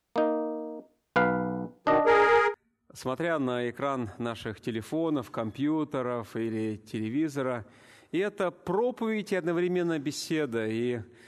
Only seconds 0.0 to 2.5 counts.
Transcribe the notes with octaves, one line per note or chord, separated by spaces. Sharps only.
A#3 D#4
B1 B4 F5
B2 D#3 D4 D#5
G#4 A#4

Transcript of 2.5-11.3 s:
Смотря на экран наших телефонов, компьютеров или телевизора, и это проповедь и одновременно беседа. И